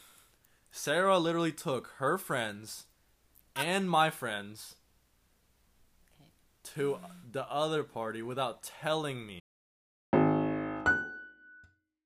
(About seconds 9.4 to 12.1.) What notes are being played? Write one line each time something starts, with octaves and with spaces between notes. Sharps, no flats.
G#1
F#6